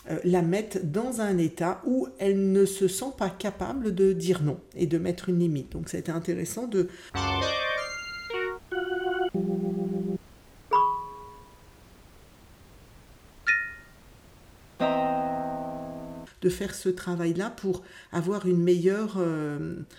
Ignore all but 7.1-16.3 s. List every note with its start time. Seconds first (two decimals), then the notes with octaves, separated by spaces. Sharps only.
7.14 C#2 F#2 F#5 A5 C6 D6
7.41 C5 D5 D#5 C#6 D6 G6
7.77 F6 C7
8.30 F#4 A#4
8.72 F4 F#4 F#5
9.34 F3 G3
10.71 G#4 B5 C#6 D#6
13.47 F6 A6 A#6 D#7
14.79 E2 C4 D#5 E5 G5 A#5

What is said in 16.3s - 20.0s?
faire ce travail-là pour avoir une meilleure, euh,